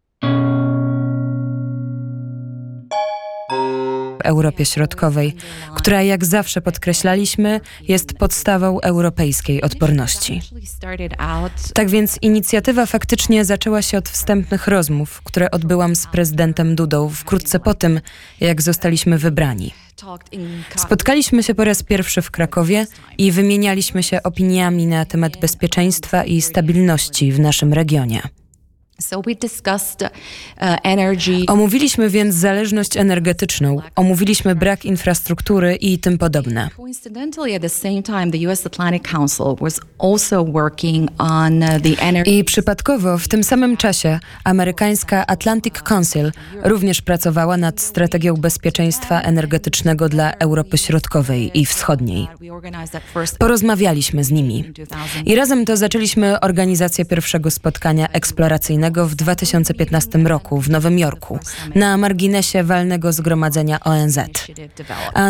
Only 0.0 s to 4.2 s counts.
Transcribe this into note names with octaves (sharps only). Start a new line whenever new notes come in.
B2 C#4
D#5 G#5
C3 A#5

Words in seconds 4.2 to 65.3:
Europie Środkowej, która, jak zawsze podkreślaliśmy, jest podstawą europejskiej odporności. Tak więc inicjatywa faktycznie zaczęła się od wstępnych rozmów, które odbyłam z prezydentem Dudą wkrótce po tym, jak zostaliśmy wybrani. Spotkaliśmy się po raz pierwszy w Krakowie i wymienialiśmy się opiniami na temat bezpieczeństwa i stabilności w naszym regionie. Omówiliśmy więc zależność energetyczną, omówiliśmy brak infrastruktury i tym podobne. Uh. I przypadkowo w tym samym czasie amerykańska Atlantic Council również pracowała nad strategią bezpieczeństwa energetycznego dla Europy Środkowej i Wschodniej. Porozmawialiśmy z nimi. I razem to zaczęliśmy organizację pierwszego spotkania eksploracyjnego w 2015 roku w Nowym Jorku na marginesie walnego zgromadzenia ONZ. A